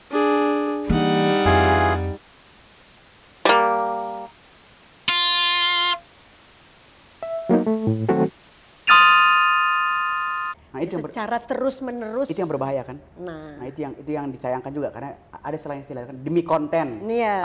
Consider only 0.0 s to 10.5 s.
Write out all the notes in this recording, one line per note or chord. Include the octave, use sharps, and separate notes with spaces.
D4 G#4
E3 G3 A#3 D#4 F#5
F2 E3 F4 G#4
G3 A#3
F4
E5
F#3 A#3 B3 D#4
A3
A2
D#3 F#3 A3 C4 F#4 A4
C6 D#6 F6 A6 D#7 F7